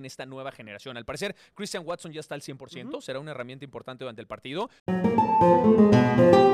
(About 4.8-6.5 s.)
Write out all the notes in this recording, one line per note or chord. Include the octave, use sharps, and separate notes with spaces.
F#3
A#3
A5
F3
B3
A3
G#3
B2
F3
G4